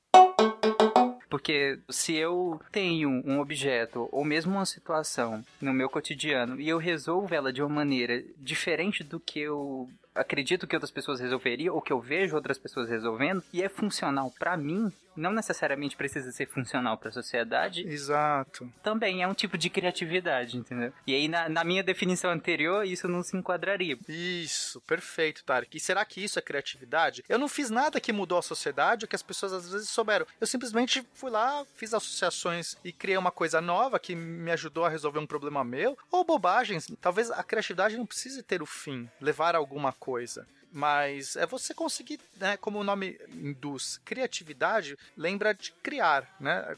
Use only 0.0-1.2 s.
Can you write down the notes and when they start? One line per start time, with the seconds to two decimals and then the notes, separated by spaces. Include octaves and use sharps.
0.14 F#4
0.39 A3
0.63 A3
0.80 A3
0.96 B3